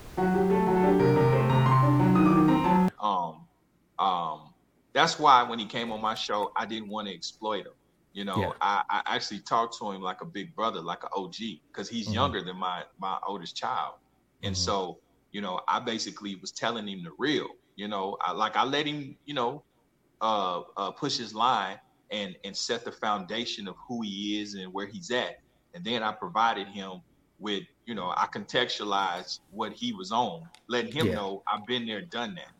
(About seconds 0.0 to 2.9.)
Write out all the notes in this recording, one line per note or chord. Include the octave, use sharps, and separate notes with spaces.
F#3 F#4
F#3 G4
A3 A4
F#3 F#4
A4
D4 G4
C3 A#4
C3 A#4
A3 C5
C3 A#5
C3 C6
D4
F#3
D#3 D#6
D6
D#3
C4 A#5
F#3 A5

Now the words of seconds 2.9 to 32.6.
Yeah. Um, um, that's why when he came on my show, I didn't want to exploit him. You know, Yeah. I, I actually talked to him like a big brother, like an OG, because he's Mhm. younger than my my oldest child, and Mhm. so you know, I basically was telling him the real. You know, I, like I let him, you know, uh, uh, push his line and and set the foundation of who he is and where he's at, and then I provided him with, you know, I contextualized what he was on, letting him Yeah. know I've been there, done that.